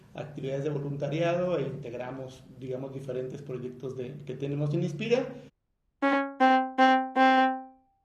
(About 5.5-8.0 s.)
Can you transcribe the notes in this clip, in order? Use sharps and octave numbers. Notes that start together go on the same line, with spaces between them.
C#4
C4
C4
C4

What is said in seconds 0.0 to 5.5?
actividades de voluntariado e integramos, digamos, diferentes proyectos de, que tenemos en Inspira